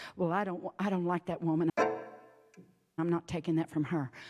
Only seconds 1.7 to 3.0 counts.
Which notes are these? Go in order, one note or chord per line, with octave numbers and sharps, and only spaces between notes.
D4 E4 A4 C5 F#5 A#5